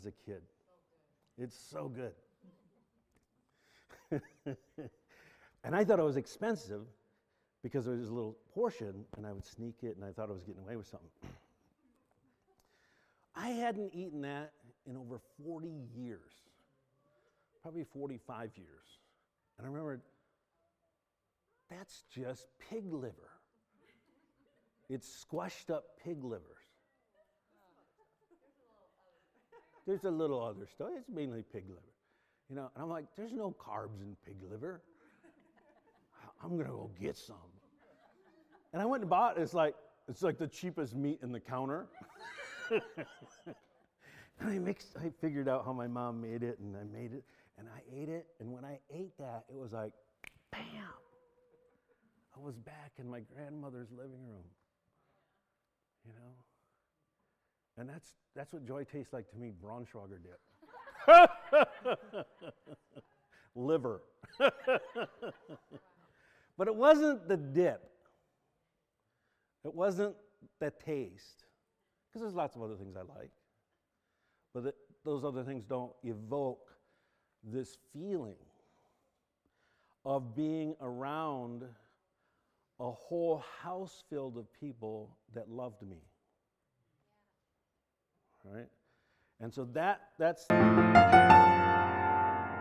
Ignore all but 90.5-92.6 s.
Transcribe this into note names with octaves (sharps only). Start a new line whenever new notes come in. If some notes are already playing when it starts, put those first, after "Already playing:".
Already playing: A2 F3 D#5
A2
F3
F#2 F5
F3 F#5
F#2 A5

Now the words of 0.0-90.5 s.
a kid. It's so good. and I thought it was expensive because it was a little portion, and I would sneak it, and I thought I was getting away with something. I hadn't eaten that in over 40 years, probably 45 years. And I remember that's just pig liver. It's squashed up pig livers. There's a little other stuff. It's mainly pig liver. You know, and I'm like, there's no carbs in pig liver. I'm gonna go get some. And I went and bought it. It's like it's like the cheapest meat in the counter. and I mixed, I figured out how my mom made it, and I made it, and I ate it. And when I ate that, it was like, bam! I was back in my grandmother's living room. You know? And that's, that's what joy tastes like to me, Braunschweiger dip. Liver. but it wasn't the dip. It wasn't the taste. Because there's lots of other things I like. But those other things don't evoke this feeling of being around a whole house filled of people that loved me. Right? And so that, that's